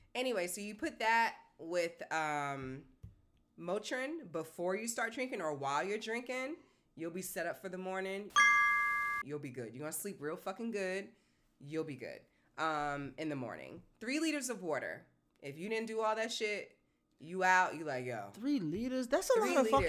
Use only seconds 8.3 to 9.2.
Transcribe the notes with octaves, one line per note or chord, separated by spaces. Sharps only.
D6 G#6 C7